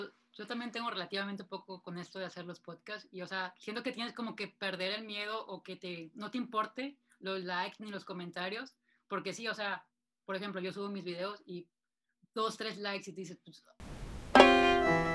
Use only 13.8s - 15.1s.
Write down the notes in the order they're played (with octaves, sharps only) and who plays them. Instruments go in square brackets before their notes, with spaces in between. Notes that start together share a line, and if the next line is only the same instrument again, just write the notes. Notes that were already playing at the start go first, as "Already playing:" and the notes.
[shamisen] C4 C#5 [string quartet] F4 G4
[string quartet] E3 E5